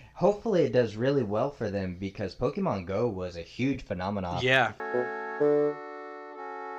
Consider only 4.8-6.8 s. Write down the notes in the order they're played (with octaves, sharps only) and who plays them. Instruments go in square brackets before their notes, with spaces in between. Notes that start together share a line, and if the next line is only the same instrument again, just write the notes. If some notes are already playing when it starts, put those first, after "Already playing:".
Already playing: [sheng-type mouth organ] A3 C#4 F#4 A4 C#5
[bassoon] B2
[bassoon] D3 [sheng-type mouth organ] D4 F#4 A4
[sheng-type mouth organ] C#4 F#4 A4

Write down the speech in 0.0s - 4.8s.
hopefully it does really well for them because Pokemon Go was a huge phenomenon Yeah.